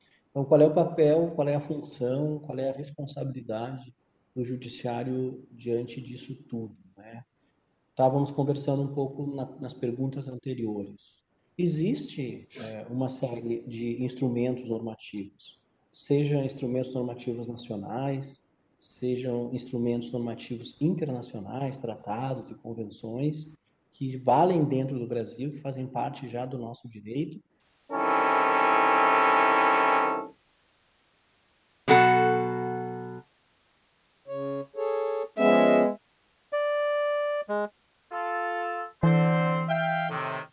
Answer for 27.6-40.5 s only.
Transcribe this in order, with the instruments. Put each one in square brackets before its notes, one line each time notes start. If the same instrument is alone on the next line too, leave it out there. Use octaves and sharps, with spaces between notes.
[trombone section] C2 D#3 E3 C#4 A4
[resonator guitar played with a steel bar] B2 F#3 F#4 A4 F#5
[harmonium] C#3 C#5
G#4 A4 C#5
[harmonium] F3 C#4 [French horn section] G#3 B3 [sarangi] E5
[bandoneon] D5
G#3
[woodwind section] F4 A4
[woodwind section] D3 C4 C5 [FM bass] E3
[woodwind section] E5 F5 G5
A2 C3 D#3